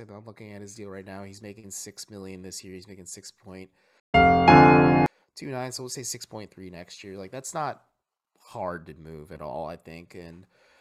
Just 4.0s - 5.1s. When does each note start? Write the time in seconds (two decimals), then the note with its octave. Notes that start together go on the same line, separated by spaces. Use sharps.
4.14 F1 F5
4.48 F2 D3 F3 G#5